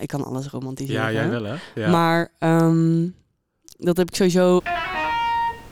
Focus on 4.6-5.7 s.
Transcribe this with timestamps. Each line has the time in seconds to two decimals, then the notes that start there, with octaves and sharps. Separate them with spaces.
4.67 F4
4.76 E4
4.85 F#4
4.95 D#4
5.04 A#4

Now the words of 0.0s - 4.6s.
ik kan alles romantiseren. Ja, jij wel hè? Ja. Maar um, dat heb ik sowieso